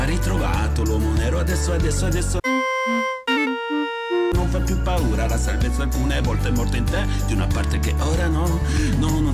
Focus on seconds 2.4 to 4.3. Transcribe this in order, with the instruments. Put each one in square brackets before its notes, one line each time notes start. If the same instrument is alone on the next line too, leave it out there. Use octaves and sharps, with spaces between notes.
[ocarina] C4 [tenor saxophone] C5
[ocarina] A#3
[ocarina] C4 [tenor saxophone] A#4
[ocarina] D4 [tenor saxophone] A4
[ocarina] C4 [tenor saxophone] A#4
[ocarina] D4
F4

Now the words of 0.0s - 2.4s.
ritrovato l'uomo nero. Adesso adesso adesso